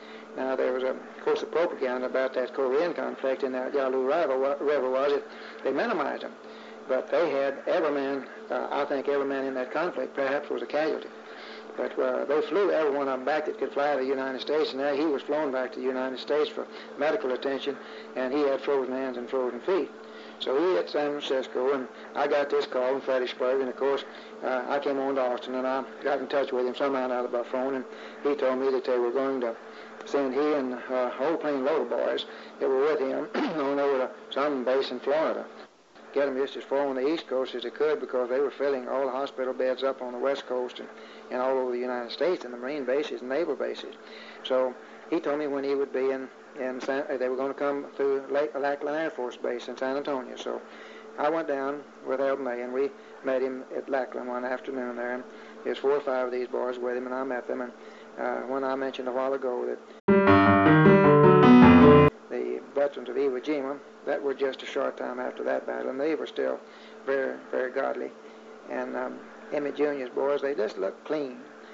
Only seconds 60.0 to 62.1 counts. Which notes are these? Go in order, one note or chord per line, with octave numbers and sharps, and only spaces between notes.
G3
G2
G2
D#3
G3
D3
F#3
B3
F2
D3